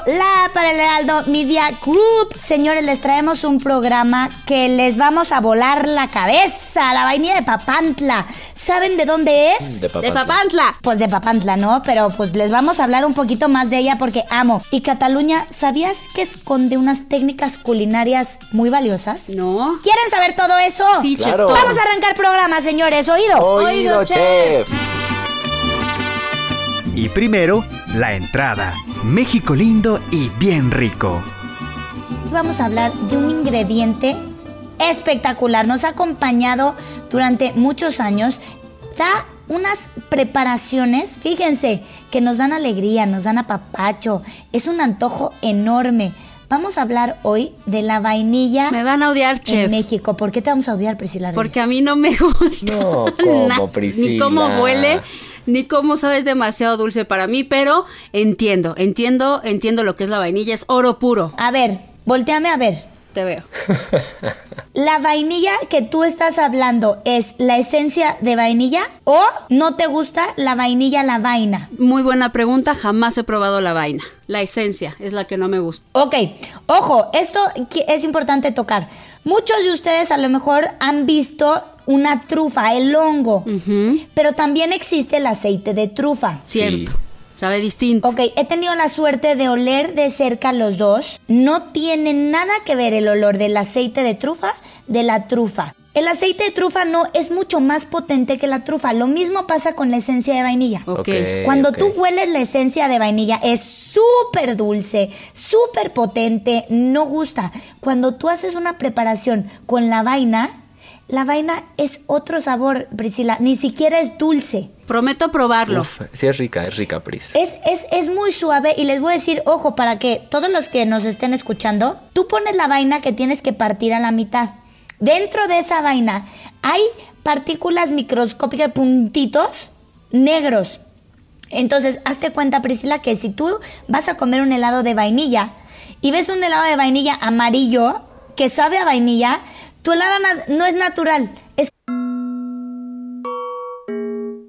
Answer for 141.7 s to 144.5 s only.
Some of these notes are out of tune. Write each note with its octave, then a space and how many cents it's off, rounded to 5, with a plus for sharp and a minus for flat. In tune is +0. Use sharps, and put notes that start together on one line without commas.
B3 +0 E6 +35
B4 +0 A#5 +15 C#6 +35
A#3 +0 G#4 -15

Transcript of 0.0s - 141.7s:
Lab para el Heraldo Media Group. Señores, les traemos un programa que les vamos a volar la cabeza, la vainilla de Papantla. ¿Saben de dónde es? De Papantla. Pues de Papantla, ¿no? Pero pues les vamos a hablar un poquito más de ella porque amo. Y Cataluña, ¿sabías que esconde unas técnicas culinarias muy valiosas? No. ¿Quieren saber todo eso? Sí. Claro. Vamos a arrancar programa, señores. ¿Oído? Oído, chef. Y primero, la entrada. México lindo y bien rico. Vamos a hablar de un ingrediente espectacular. Nos ha acompañado durante muchos años. Da unas preparaciones, fíjense, que nos dan alegría, nos dan apapacho. Es un antojo enorme. Vamos a hablar hoy de la vainilla Me van a odiar, en chef. México. ¿Por qué te vamos a odiar, Priscila? Reyes? Porque a mí no me gusta. No, ¿cómo, nada, Ni Priscila? cómo huele, ni cómo sabe, es demasiado dulce para mí, pero entiendo, entiendo, entiendo lo que es la vainilla, es oro puro. A ver, volteame a ver. Te veo. ¿La vainilla que tú estás hablando es la esencia de vainilla o no te gusta la vainilla, la vaina? Muy buena pregunta, jamás he probado la vaina. La esencia es la que no me gusta. Ok, ojo, esto es importante tocar. Muchos de ustedes a lo mejor han visto una trufa, el hongo, pero también existe el aceite de trufa. Cierto. Sabe distinto. Ok, he tenido la suerte de oler de cerca los dos. No tiene nada que ver el olor del aceite de trufa de la trufa. El aceite de trufa no es mucho más potente que la trufa. Lo mismo pasa con la esencia de vainilla. Ok. Ok. Cuando tú hueles la esencia de vainilla es súper dulce, súper potente, no gusta. Cuando tú haces una preparación con la vaina, la vaina es otro sabor, Priscila, ni siquiera es dulce. Prometo probarlo. Uf, sí es rica, es rica, Pris. Es, es, es muy suave y les voy a decir, ojo, para que todos los que nos estén escuchando, tú pones la vaina que tienes que partir a la mitad. Dentro de esa vaina hay partículas microscópicas, puntitos negros. Entonces, hazte cuenta, Priscila, que si tú vas a comer un helado de vainilla y ves un helado de vainilla amarillo que sabe a vainilla, tu helado no es natural, es